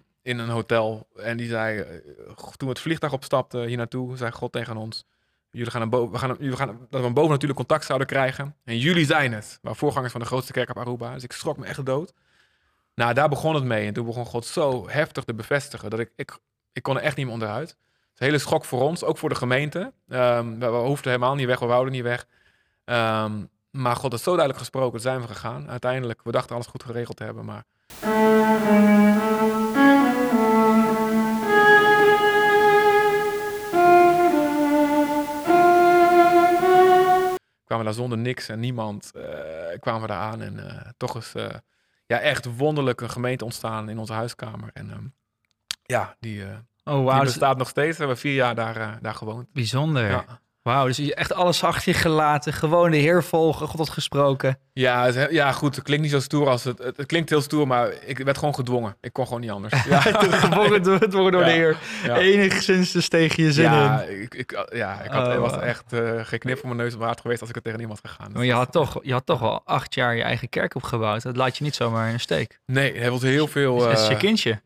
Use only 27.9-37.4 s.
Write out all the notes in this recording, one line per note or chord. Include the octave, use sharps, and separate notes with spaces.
A3
G#3
A3
C#4
B3
A3
A3
G#4
G#4
F4
D4
F4
F#4